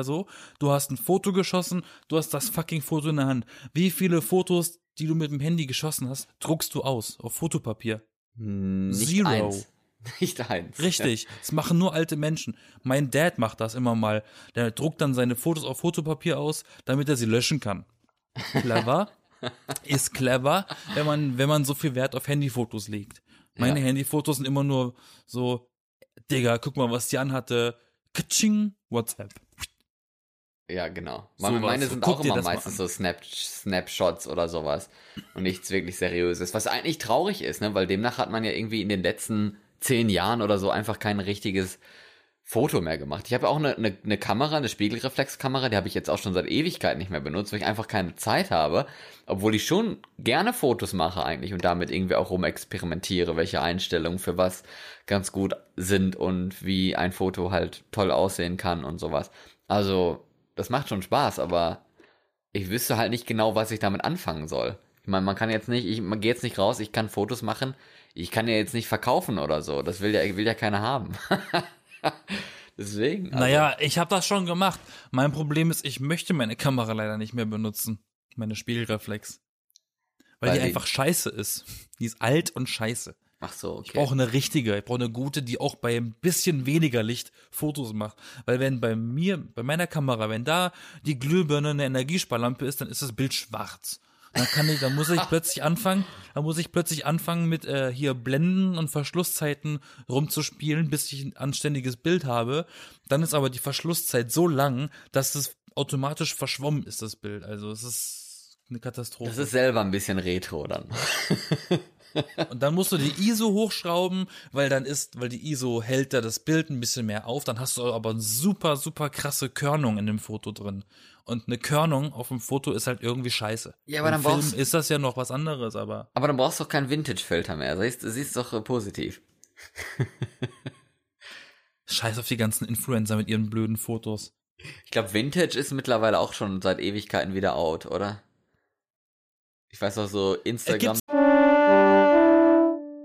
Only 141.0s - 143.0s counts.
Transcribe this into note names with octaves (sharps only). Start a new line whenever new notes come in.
C#4 D4
G3
E4